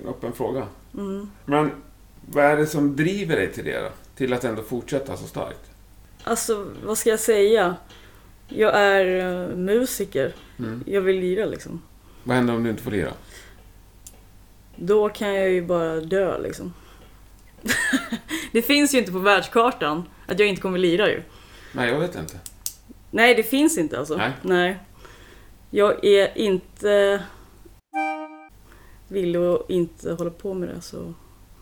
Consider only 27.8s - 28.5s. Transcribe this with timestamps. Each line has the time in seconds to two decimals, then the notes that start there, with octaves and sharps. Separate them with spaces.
27.93 D#4 G5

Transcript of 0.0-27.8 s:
öppen fråga. Mm. Men vad är det som driver dig till det då? Till att ändå fortsätta så starkt? Alltså, vad ska jag säga? Jag är eh, musiker. Mm. Jag vill lira liksom. Vad händer om du inte får lira? Då kan jag ju bara dö liksom. det finns ju inte på världskartan att jag inte kommer lira ju. Nej, jag vet inte. Nej, det finns inte alltså. Nej. Jag är inte